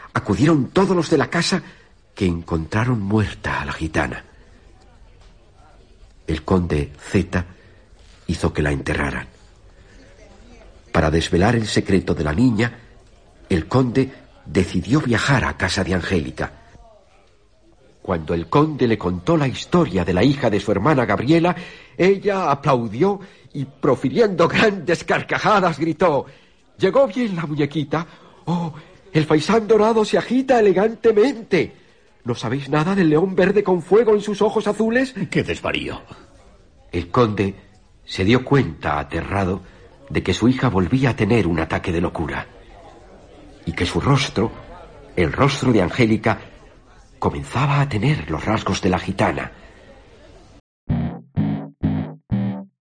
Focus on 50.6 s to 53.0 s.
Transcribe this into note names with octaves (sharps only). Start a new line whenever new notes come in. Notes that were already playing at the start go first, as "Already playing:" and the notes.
E2 C#3 F3 A#3
G#2 D#3 G#3 C#4
F#2 D#3 G#3 C4
A#2 G3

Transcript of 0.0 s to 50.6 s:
acudieron todos los de la casa que encontraron muerta a la gitana. El conde Z hizo que la enterraran. Para desvelar el secreto de la niña, el conde decidió viajar a casa de Angélica. Cuando el conde le contó la historia de la hija de su hermana Gabriela, ella aplaudió y profiriendo grandes carcajadas gritó ¿Llegó bien la muñequita? Oh, el faisán dorado se agita elegantemente. ¿No sabéis nada del león verde con fuego en sus ojos azules? ¡Qué desvarío! El conde se dio cuenta, aterrado, de que su hija volvía a tener un ataque de locura y que su rostro, el rostro de Angélica, comenzaba a tener los rasgos de la gitana.